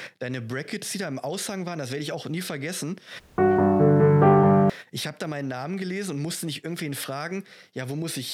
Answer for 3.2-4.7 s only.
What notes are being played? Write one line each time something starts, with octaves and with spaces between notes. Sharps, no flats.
G2 F#4
G2
D3
D3
G2 G4
G2